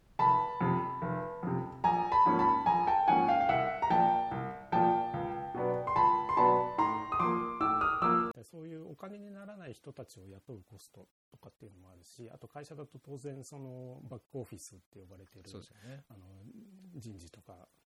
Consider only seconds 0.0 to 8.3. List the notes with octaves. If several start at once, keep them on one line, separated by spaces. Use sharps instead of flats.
F1 A5 B5
F2 C3
F1
F2 C3
A#1 G#5 A#5
A5 B5
G#2 F3 A#3 C#4
A5 B5
A#1 G#5 A#5
G5 A5
G#2 F3 A#3 C#4 F#5 G#5
F5 G5
F5
C2 E5 F#5
A#5
A#2 F3 G5 A5
C2
A#2 F3 G5 A5
C#2
B2 F#3 B3 D4
C6
C#2 A5 B5
C6
B2 F#3 B3 D4 A5 B5
A2 A#5 C6
D#6
F3 A#3 C6 D6
A2 D6 E6
D#6 F6
F3 A#3 D6 E6